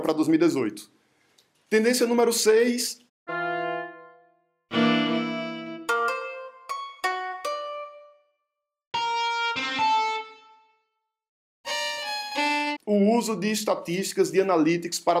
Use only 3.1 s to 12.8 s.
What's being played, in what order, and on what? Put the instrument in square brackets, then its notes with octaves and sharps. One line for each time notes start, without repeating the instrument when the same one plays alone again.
[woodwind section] E3 F4
[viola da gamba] E3 A#3 D4
E4
[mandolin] A#3
C5
C#6
F#4
D5
[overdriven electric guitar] A#4
C4
A4
[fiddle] D5 A#5
G#5
D4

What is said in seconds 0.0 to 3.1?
para 2018. Tendência número 6,